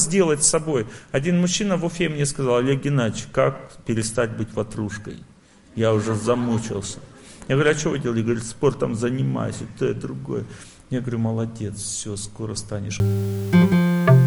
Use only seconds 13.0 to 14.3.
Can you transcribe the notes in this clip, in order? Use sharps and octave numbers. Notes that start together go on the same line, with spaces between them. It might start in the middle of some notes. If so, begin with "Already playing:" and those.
Already playing: G#2 G3
F3
G3
F3
C3